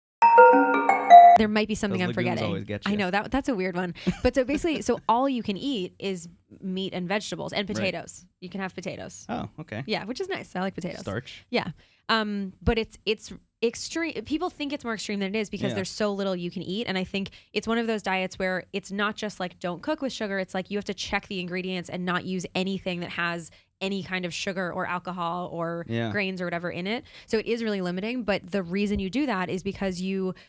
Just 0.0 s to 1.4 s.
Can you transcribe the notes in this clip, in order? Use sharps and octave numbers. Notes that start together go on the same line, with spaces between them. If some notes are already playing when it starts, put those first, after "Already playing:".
A#5
B4
C#4
G#4
G5
F5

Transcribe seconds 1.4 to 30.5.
There might be something Those I'm forgetting. I know that that's a weird one. But so basically, so all you can eat is meat and vegetables and potatoes. You can have potatoes. oh, okay. Yeah, which is nice. I like potatoes. Starch. Yeah. Um, but it's it's extreme. People think it's more extreme than it is because Yeah. there's so little you can eat, and I think it's one of those diets where it's not just like don't cook with sugar. It's like you have to check the ingredients and not use anything that has any kind of sugar or alcohol or Yeah. grains or whatever in it. So it is really limiting. But the reason you do that is because you